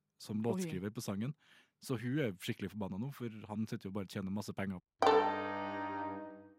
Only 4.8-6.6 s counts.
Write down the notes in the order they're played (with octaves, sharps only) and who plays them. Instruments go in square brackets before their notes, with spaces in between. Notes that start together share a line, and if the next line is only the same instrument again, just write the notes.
[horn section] G2 D#4 [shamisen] A4 G5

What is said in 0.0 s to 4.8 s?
som låtskriver på sangen. Så hun er skikkelig forbanna nå, for han sitter jo bare og tjener masse penger